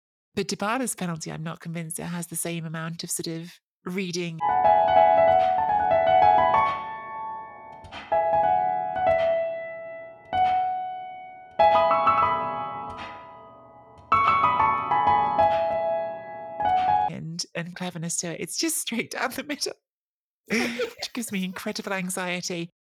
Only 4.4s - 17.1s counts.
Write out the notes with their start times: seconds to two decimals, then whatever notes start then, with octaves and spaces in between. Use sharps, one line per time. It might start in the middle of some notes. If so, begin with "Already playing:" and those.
Already playing: G#5 A5 B5
4.49 F#5
4.64 E5 G#5
4.88 F#5
4.96 E5 G#5
5.18 E5
5.27 F#5
5.58 A5
5.69 G#5
5.80 F#5
5.91 E5
6.07 F#5
6.22 E5 G#5
6.38 G#5 B5
6.54 A5 C#6
8.12 E5 G#5
8.33 G#5
8.43 F#5
8.96 F#5
9.07 E5
10.33 F#5
11.59 E5 G#5
11.75 B5 D#6
11.91 C#6 E6
12.06 C#6 E6
12.18 E6
12.22 B5 D#6
14.12 C#6 E6
14.27 C#6 E6
14.43 B5 D#6
14.59 A5 C#6
14.91 G#5 B5
15.07 G#5 B5
15.38 E5 G#5
15.71 E5
16.60 G#5
16.65 F#5
16.88 G#5